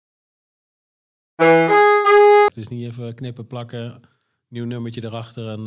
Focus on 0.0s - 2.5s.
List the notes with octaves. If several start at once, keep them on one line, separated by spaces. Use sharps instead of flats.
E3
G#4
G#4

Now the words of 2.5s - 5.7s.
Het is niet even knippen, plakken, nieuw nummertje erachter en...